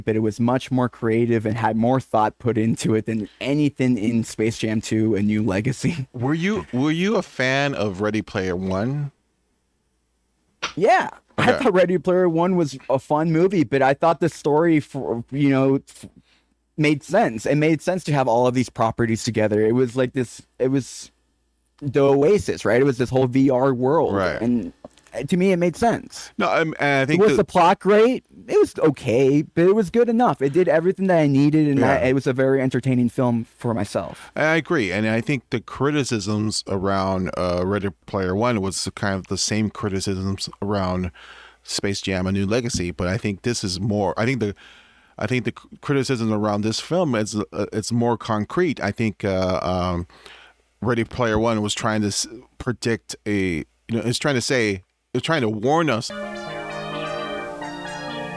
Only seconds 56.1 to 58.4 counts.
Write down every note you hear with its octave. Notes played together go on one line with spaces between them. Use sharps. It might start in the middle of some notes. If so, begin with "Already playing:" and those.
Already playing: G#3 D5
F4
D5
D#3
G#3 D#5
D4
G5
D4
F3
D3 A#5
D3 G#5
A#3 D5